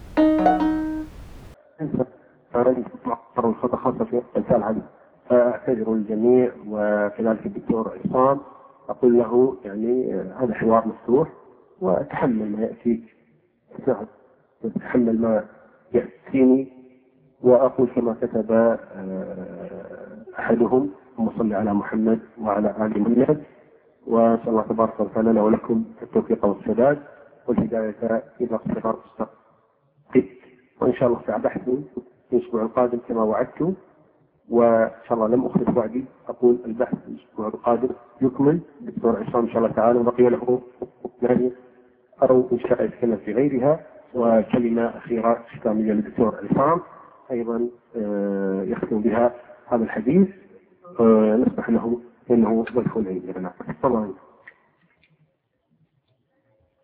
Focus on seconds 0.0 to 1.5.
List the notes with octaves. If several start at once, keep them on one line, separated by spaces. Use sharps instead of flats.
D#4
F#3
F#5
D#4